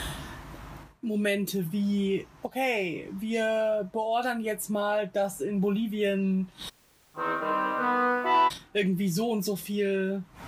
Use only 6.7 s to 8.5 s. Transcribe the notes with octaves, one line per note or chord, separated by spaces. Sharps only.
E2 D#3 C4
D#3 G3 C4
B3
E4 F#4 E5 A5 B5